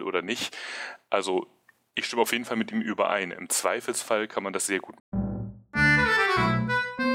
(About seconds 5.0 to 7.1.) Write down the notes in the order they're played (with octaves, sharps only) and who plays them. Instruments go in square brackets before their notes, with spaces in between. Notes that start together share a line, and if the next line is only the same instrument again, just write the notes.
[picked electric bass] B1 A2 G3
[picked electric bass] D2 D3 A3 [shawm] D4
[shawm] B4
A4
G4
F#4
[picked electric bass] B1 B2 F#3 A3 [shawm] E4
[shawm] B4
[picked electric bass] B3 [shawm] C5